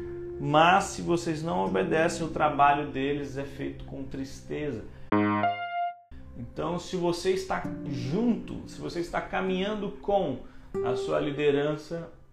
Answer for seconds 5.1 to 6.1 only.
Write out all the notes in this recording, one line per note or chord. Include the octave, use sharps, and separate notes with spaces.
G#2
F5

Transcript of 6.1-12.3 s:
Então, se você está junto, se você está caminhando com a sua liderança,